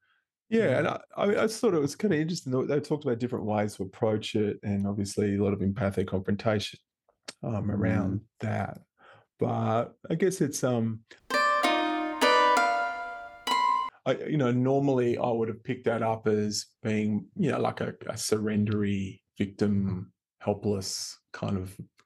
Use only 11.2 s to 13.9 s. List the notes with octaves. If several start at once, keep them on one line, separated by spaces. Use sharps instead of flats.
C5 D5
D#4 F4
D#4 B4 D5
F5
B5 C6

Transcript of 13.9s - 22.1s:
I you know normally I would have picked that up as being you know like a, a surrendery victim, helpless kind of